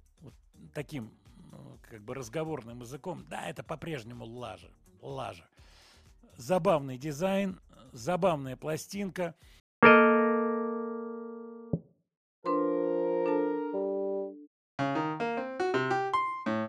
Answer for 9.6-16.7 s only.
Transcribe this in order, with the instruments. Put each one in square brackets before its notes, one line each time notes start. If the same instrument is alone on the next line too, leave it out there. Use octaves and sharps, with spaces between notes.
[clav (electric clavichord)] A#3 A4 A#4 D#5
[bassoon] F3 [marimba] D4 B4 C6 [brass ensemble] A#4
[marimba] D4 A4 A5
[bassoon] G3
[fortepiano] C#3
D#3
A#3
C4
F#4
C3
G4
C6
A2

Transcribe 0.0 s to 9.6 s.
Вот таким ну, как бы разговорным языком. Да, это по-прежнему лажа. Лажа. Забавный дизайн, забавная пластинка.